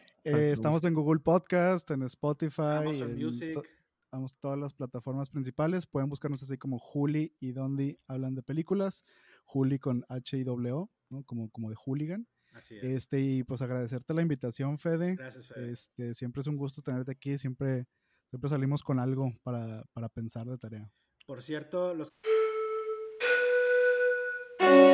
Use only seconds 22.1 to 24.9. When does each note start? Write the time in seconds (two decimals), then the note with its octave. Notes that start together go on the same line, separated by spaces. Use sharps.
22.25 A4
23.21 B4
24.60 G3 C#4 F#4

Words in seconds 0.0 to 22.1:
eh, estamos en Google Podcast, en Spotify. Amazon Music. Vamos a todas las plataformas principales. Pueden buscarnos así como Juli y Dondi hablan de películas. Juli con H y W, O, ¿no? Como, como de hooligan. Este, y pues agradecerte la invitación, Fede. Gracias, Fede. Este, siempre es un gusto tenerte aquí, siempre, siempre salimos con algo para, para pensar de tarea. Por cierto, los